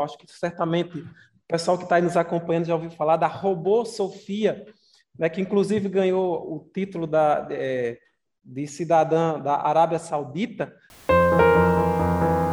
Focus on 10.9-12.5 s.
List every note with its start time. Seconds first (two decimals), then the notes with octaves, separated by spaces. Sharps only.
11.09 F2 C5
11.32 E3
11.39 A#4
11.55 F2
11.77 E3
11.99 F2
12.21 E3